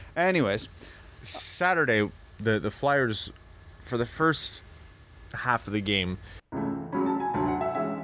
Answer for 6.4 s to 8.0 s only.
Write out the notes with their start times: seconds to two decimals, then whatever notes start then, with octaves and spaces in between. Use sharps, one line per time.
6.52 C#2 C#3 E3 A3
6.92 F#2 C#3 F#3 C#4 B5
7.06 A5
7.20 G#5
7.34 D2 D3 F#3 A5
7.48 F#5
7.61 E5
7.75 E3 G#3 C#4 E5